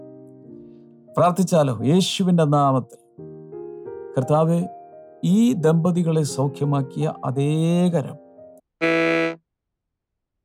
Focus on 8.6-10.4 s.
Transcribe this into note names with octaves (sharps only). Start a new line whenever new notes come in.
E3